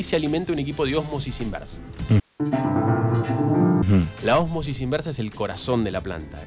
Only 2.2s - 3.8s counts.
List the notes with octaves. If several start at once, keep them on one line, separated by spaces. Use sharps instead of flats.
D3
C3
G2
A2
A#2
A#2
A#2
A2
C3
D3
D#3
F3
G3